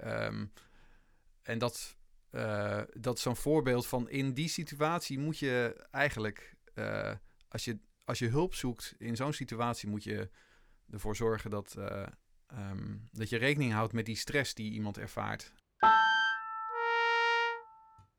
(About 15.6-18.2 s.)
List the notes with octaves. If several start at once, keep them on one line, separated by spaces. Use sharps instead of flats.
A5 E6 G6
A#4